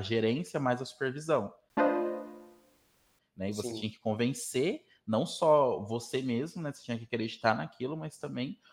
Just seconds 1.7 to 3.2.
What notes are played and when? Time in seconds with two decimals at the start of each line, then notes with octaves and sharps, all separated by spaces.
1.77 A3 D4 F4 B4 C5 D#5